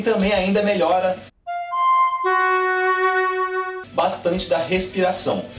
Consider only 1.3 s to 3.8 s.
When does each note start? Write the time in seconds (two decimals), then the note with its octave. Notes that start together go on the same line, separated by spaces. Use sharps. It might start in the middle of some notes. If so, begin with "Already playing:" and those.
1.47 F5
1.71 C6
2.24 F#4